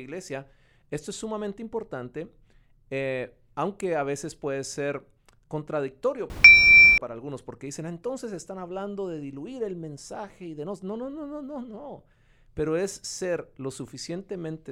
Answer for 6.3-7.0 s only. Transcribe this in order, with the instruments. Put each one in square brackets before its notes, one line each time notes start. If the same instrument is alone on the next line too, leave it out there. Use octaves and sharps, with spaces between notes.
[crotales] D7